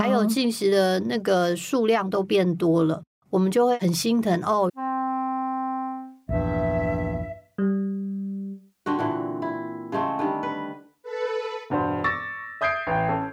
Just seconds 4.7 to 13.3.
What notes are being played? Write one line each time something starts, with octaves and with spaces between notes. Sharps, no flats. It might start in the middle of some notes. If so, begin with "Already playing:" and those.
C4
A#1 E2 G2 E5
G3
D3 C4 F#4
A#2 D3 E3
E4
C#3 G#3 A3 C4
D3 D#3 G3
B4
A4 B4
E1 G2 F#4 C5
C#6 D6 E6 A6 A#6
E5 D#6 G6 G#6 C7 D7
A1 G5
C#4 A4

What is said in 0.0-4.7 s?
还有进食的那个数量都变多了，我们就会很心疼哦。